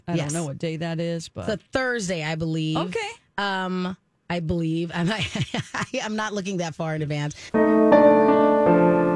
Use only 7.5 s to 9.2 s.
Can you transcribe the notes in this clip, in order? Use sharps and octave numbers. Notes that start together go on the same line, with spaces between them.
A3 D#4 D#5
A3 D4 D5
D4
F3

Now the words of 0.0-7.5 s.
I yes. don't know what day that is, but It's a Thursday, I believe. Okay. Um, I believe I'm not, I'm not looking that far in advance.